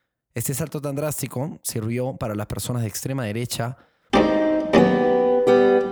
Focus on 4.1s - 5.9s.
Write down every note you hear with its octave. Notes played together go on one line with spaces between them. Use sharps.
D2 G#3 C4 D#4 G4
D#2 F#3 B3 C#4 G4
G3 B3 G4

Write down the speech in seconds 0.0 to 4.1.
Este salto tan drástico sirvió para las personas de extrema derecha